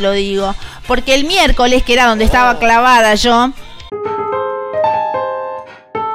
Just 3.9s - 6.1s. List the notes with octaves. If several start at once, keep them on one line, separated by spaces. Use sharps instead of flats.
G#4
A4
G#4
C5
D#5
A5
G#5
C5
A4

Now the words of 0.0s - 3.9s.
lo digo. Porque el miércoles, que era donde estaba clavada yo,